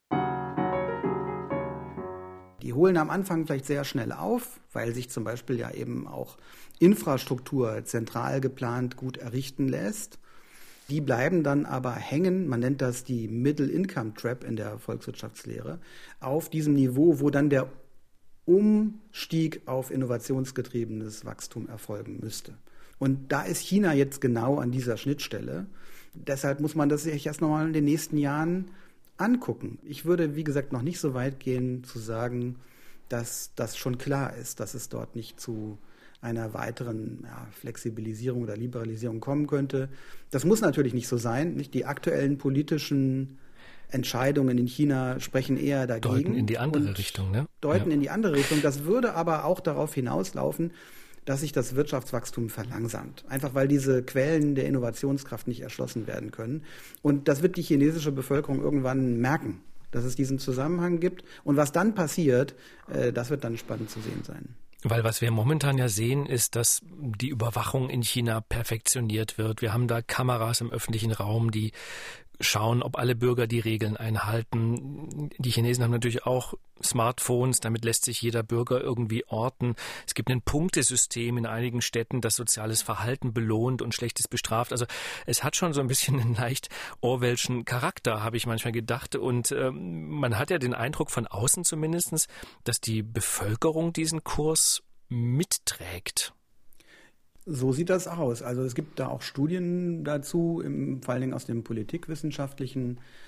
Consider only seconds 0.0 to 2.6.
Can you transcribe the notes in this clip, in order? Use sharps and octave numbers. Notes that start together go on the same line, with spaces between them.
D#2 C#3 F#3 F#5
D#2 C#3 F#3 F#5
C#5
A#4
D#2 C#3 F#3 G#4
G#4
D#2 C#3 F#3 C#5
F#2 F#3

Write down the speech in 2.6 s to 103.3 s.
Die holen am Anfang vielleicht sehr schnell auf, weil sich zum Beispiel ja eben auch Infrastruktur zentral geplant gut errichten lässt. Die bleiben dann aber hängen, man nennt das die Middle Income Trap in der Volkswirtschaftslehre, auf diesem Niveau, wo dann der Umstieg auf innovationsgetriebenes Wachstum erfolgen müsste. Und da ist China jetzt genau an dieser Schnittstelle. Deshalb muss man das sich erst nochmal in den nächsten Jahren angucken. Ich würde, wie gesagt, noch nicht so weit gehen zu sagen, dass das schon klar ist, dass es dort nicht zu einer weiteren ja, Flexibilisierung oder Liberalisierung kommen könnte. Das muss natürlich nicht so sein. Nicht die aktuellen politischen Entscheidungen in China sprechen eher dagegen. Deuten in die andere Richtung, ne? Deuten ja. in die andere Richtung. Das würde aber auch darauf hinauslaufen, dass sich das Wirtschaftswachstum verlangsamt. Einfach weil diese Quellen der Innovationskraft nicht erschlossen werden können. Und das wird die chinesische Bevölkerung irgendwann merken, dass es diesen Zusammenhang gibt. Und was dann passiert, äh, das wird dann spannend zu sehen sein. Weil was wir momentan ja sehen, ist, dass die Überwachung in China perfektioniert wird. Wir haben da Kameras im öffentlichen Raum, die schauen, ob alle Bürger die Regeln einhalten. Die Chinesen haben natürlich auch Smartphones, damit lässt sich jeder Bürger irgendwie orten. Es gibt ein Punktesystem in einigen Städten, das soziales Verhalten belohnt und schlechtes bestraft. Also es hat schon so ein bisschen einen leicht Orwellschen Charakter, habe ich manchmal gedacht. Und ähm, man hat ja den Eindruck von außen zumindestens, dass die Bevölkerung diesen Kurs mitträgt. So sieht das aus. Also es gibt da auch Studien dazu, im, vor allen Dingen aus dem politikwissenschaftlichen